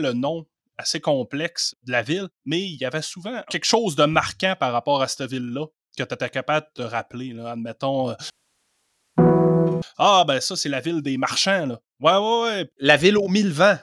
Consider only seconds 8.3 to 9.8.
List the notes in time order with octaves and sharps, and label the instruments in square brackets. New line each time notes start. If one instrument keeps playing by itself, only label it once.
[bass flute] E3 [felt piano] F#3 B3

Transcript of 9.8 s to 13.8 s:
ah, ben ça, c'est la ville des marchands. Là. Ouais, ouais, ouais. La ville aux mille vents.